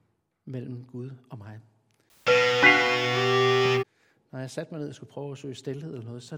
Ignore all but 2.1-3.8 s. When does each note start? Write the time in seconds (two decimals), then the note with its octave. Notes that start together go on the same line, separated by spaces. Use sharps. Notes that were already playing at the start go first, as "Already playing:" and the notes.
2.28 B2 B4
2.63 D4 F#4 B4 F5
3.13 G4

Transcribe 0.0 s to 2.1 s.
mellem Gud og mig.